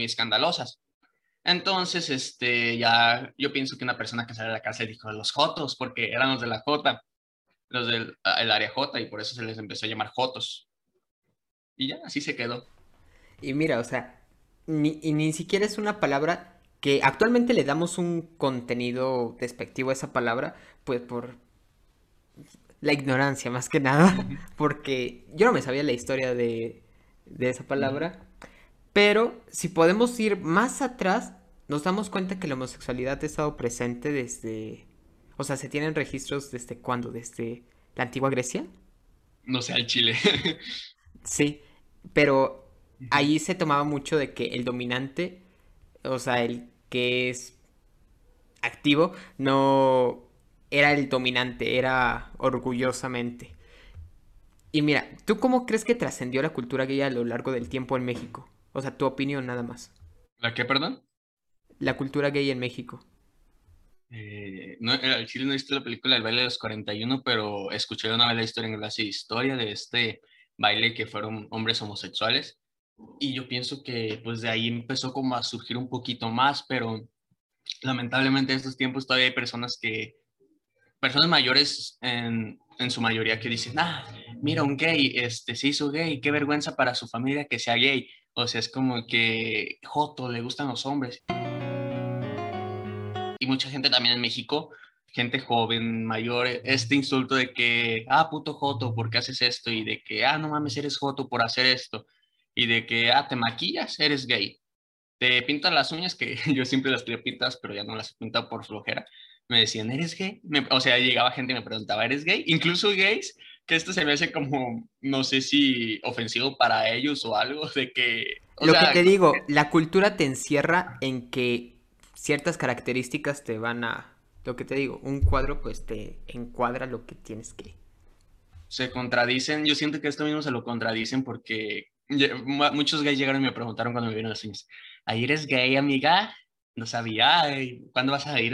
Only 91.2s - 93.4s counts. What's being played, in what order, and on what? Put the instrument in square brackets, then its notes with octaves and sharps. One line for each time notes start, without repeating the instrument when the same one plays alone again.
[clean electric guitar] B2 F#3 F4
D4
B2 F#3 C#4
B2 F#3
G#2 G#3 D4
F4
G#2 G#3 F#4
G#2 G#3
G#3 F#4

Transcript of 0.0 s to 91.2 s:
escandalosas. Entonces, este, ya yo pienso que una persona que sale de la cárcel dijo los Jotos, porque eran los de la J, los del el área J, y por eso se les empezó a llamar Jotos. Y ya, así se quedó. Y mira, o sea, ni, y ni siquiera es una palabra que actualmente le damos un contenido despectivo a esa palabra, pues por la ignorancia más que nada, porque yo no me sabía la historia de, de esa palabra, pero si podemos ir más atrás, nos damos cuenta que la homosexualidad ha estado presente desde, o sea, se tienen registros desde cuándo, desde la antigua Grecia. No sé, al Chile. sí, pero ahí se tomaba mucho de que el dominante o sea, el que es activo, no era el dominante, era orgullosamente. Y mira, ¿tú cómo crees que trascendió la cultura gay a lo largo del tiempo en México? O sea, tu opinión nada más. ¿La qué, perdón? La cultura gay en México. Eh, no, el Chile no he visto la película El baile de los 41, pero escuché una vez la historia en clase de historia de este baile que fueron hombres homosexuales y yo pienso que pues de ahí empezó como a surgir un poquito más, pero lamentablemente en estos tiempos todavía hay personas que, personas mayores en, en su mayoría que dicen, ah, mira un gay, este se hizo gay, qué vergüenza para su familia que sea gay. O sea, es como que Joto, le gustan los hombres.